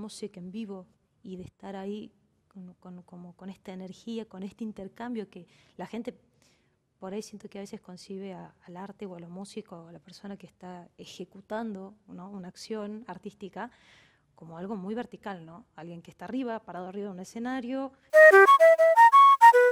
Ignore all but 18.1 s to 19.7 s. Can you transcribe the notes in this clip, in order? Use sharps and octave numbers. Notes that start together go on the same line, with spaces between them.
D#5
G4
C#6
E5
E5
A#5
C#6
A#5
B4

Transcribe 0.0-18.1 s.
música en vivo y de estar ahí con, con- como con esta energía, con este intercambio que la gente por ahí siento que a veces concibe a- al arte o a la música o a la persona que está ejecutando una acción artística como algo muy vertical, ¿no? Alguien que está arriba, parado arriba de un escenario